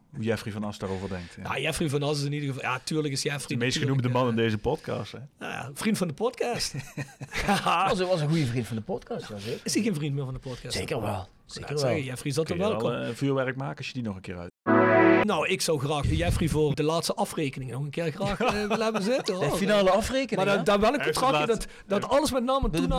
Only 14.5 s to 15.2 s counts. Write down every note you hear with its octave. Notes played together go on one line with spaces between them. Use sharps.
A2 F#3 B3 E4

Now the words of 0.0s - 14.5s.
hoe Jeffrey van As daarover denkt. Ja. Ja, Jeffrey van As is in ieder geval... Ja, tuurlijk is Jeffrey... de meest genoemde man in eh, deze podcast. Hè. Nou ja, vriend van de podcast. was, was een goede vriend van de podcast, is hij geen vriend meer van de podcast? Zeker wel. Ik Zeker wel. zeggen, Jeffrey zat er Kun je welkom. wel eh, vuurwerk maken als je die nog een keer uit.